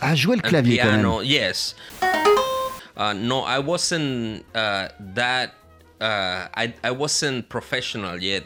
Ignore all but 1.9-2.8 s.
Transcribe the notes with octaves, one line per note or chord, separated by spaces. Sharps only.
F#4
D#4
G#4
C5